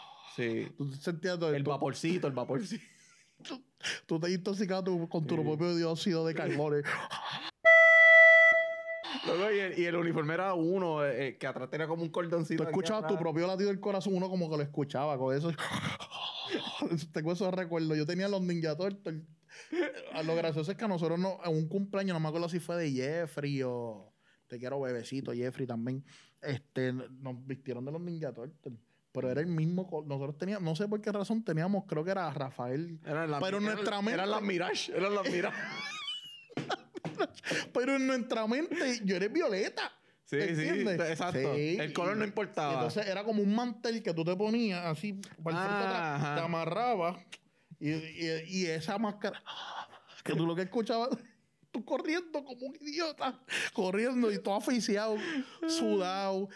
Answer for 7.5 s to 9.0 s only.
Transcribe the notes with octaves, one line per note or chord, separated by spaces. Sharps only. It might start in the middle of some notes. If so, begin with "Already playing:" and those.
E5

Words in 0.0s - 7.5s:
Sí. Tú sentías todo El vaporcito, el vaporcito. Tú, te intoxicado con tu propio dióxido de carbono.